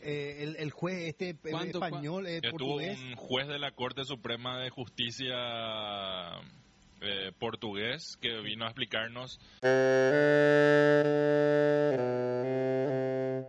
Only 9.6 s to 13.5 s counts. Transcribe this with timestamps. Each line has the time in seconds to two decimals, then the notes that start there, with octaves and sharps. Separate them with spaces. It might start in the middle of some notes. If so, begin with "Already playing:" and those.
9.64 C3
10.11 D3
11.04 D3
11.91 C3
11.97 B2
12.43 C3
12.86 D3
12.90 C3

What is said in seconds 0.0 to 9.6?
Eh, el, el juez este eh, ¿Cuánto, español, eh, portugués. un juez de la Corte Suprema de Justicia eh, portugués que vino a explicarnos